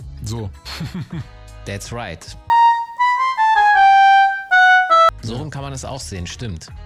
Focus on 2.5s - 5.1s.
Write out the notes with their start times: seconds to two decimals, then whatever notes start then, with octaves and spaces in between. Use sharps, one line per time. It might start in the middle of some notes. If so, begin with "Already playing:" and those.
Already playing: A#5
3.00 B5
3.19 C6
3.38 A5
3.56 G#5
3.75 G5
4.52 F#5
4.91 E5